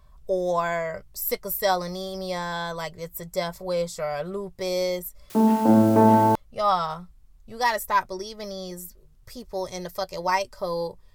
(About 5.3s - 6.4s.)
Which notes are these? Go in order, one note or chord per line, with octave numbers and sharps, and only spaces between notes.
A3
A2
A3